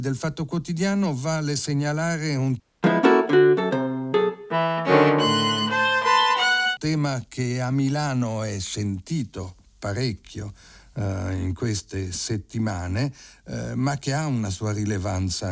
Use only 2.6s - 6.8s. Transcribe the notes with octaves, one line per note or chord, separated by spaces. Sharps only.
F3 G#3 B3 D#4 E4
A#3 C#4 E4 F#4 A4 A#4
D3 F#4
F#2 A4
C3 C5
B1 G#4 A4
E3
D3 D#3 F#3 C#4
A2 C6 F#6
C5 A5
B4 A5 C6
F#5 F#6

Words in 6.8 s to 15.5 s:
tema che a Milano è sentito parecchio eh, in queste settimane, eh, ma che ha una sua rilevanza